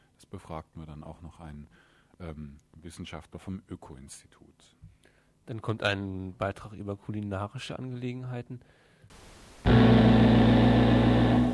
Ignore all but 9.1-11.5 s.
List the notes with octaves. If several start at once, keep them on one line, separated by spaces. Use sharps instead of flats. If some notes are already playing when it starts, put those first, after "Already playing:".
A#1 B2 A3